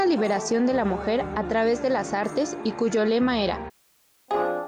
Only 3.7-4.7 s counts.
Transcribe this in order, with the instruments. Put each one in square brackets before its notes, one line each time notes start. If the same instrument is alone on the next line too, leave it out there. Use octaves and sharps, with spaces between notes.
[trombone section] F3 C4 D4 [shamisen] G#4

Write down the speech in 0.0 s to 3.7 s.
la liberación de la mujer a través de las artes y cuyo lema era